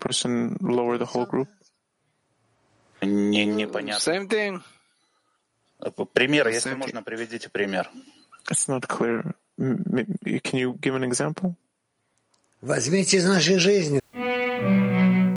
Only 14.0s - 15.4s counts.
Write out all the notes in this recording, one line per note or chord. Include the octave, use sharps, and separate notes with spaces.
B3
B2 G3
F#3